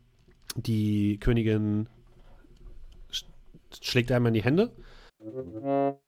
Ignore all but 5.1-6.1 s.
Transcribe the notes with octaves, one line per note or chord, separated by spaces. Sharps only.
A2
C3
F2
A2
C#3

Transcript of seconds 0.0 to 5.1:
die Königin schlägt einmal in die Hände